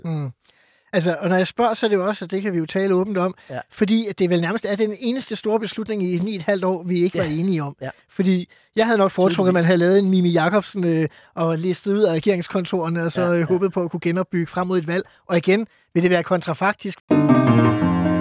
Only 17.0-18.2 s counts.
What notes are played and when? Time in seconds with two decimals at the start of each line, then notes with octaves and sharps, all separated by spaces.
17.11 D3 D#4
17.29 C3
17.35 D#4
17.47 A#2
17.58 D#4
17.64 G#2
17.82 F2
18.05 D#4